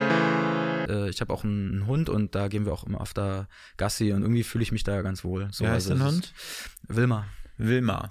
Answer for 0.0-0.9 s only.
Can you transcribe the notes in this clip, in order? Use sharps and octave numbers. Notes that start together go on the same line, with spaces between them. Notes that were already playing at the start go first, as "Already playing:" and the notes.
Already playing: C#3 A3 C5
E3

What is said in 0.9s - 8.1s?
Äh, ich habe auch einen Hund und da gehen wir auch immer auf der Gassi und irgendwie fühle ich mich da ganz wohl. So, Wer heißt also, Hund? Wilma. Wilma.